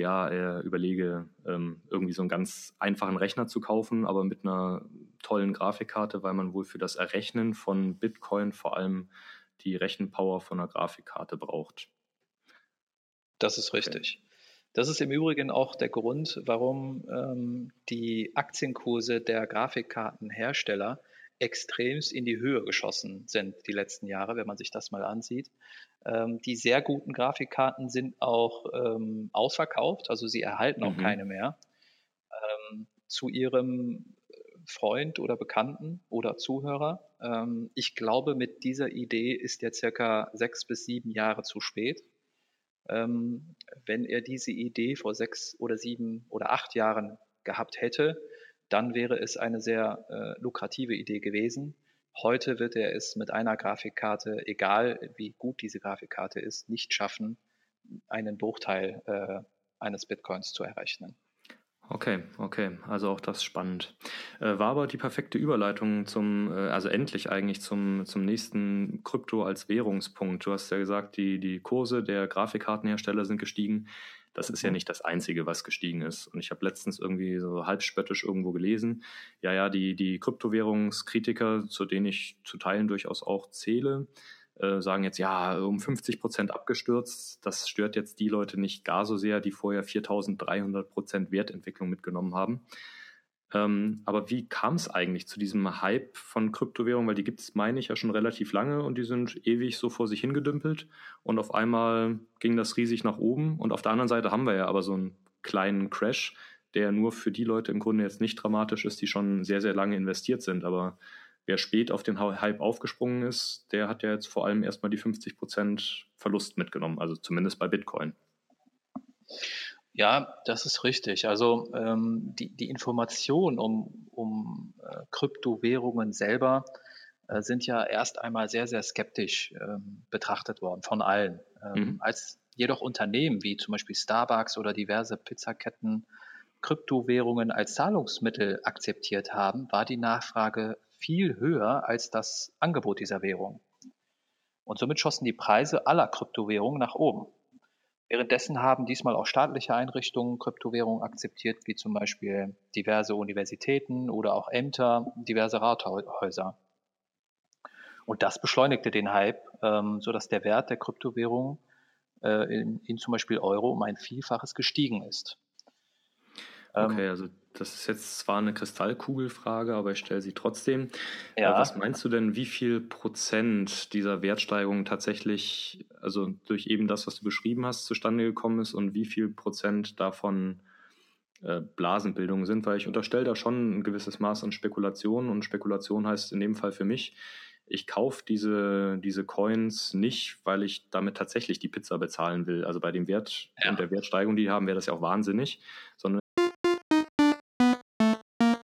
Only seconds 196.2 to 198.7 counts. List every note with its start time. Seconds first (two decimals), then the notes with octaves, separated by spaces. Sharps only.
196.38 F4
196.65 F4
196.91 D#4
197.19 D4
197.60 B3
198.00 A3
198.41 A#3